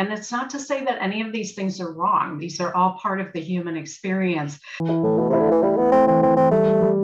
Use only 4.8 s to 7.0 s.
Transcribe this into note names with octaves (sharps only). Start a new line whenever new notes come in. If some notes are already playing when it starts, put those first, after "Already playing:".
Already playing: E3
E4
A2 A3
B2 E4
C3 E4
D3
E3 E4
G3 E4
B3 E4
A3 C4
E3 C4
E3 C4
E3 C4
G3 A3
G3
G3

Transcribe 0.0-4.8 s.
And it's not to say that any of these things are wrong, these are all part of the human experience,